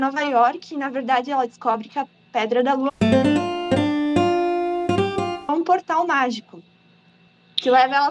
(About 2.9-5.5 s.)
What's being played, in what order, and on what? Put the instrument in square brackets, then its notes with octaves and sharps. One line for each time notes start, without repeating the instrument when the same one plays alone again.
[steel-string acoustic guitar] A3
C4
D4
F4
C4
D4
F4
F4
G4
F4